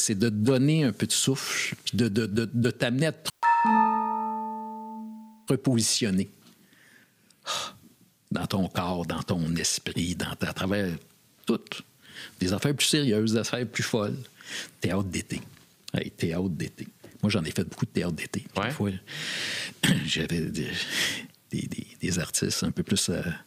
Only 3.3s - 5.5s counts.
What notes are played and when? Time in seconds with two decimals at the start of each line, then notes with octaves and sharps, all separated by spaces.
3.43 A#5 E6 A6
3.65 A3 A5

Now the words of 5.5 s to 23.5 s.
repositionner dans ton corps, dans ton esprit, dans, à travers tout. Des affaires plus sérieuses, des affaires plus folles. Théâtre d'été. Hey, théâtre d'été. Moi, j'en ai fait beaucoup de théâtre d'été. Ouais. J'avais des, des- des- des artistes un peu plus, euh,